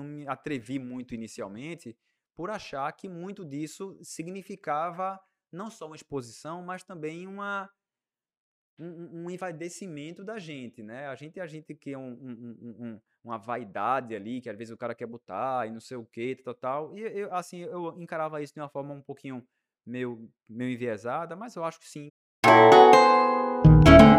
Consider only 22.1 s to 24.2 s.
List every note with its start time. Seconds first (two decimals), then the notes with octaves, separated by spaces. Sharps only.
22.44 A#2 F#3 E4 A4 G5
22.72 B3 F#4 G#4
22.93 C5
23.64 A#1 D#3
23.86 D#1 A3 C#4 E4
23.99 D3 A3 C4 G#5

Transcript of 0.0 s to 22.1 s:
me atrevi muito inicialmente por achar que muito disso significava não só uma exposição, mas também uma um, um envaidecimento da gente, né? A gente a gente que é um, um, um, uma vaidade ali, que às vezes o cara quer botar e não sei o que, tal, tal. E eu, assim, eu encarava isso de uma forma um pouquinho meio, meio enviesada, mas eu acho que sim,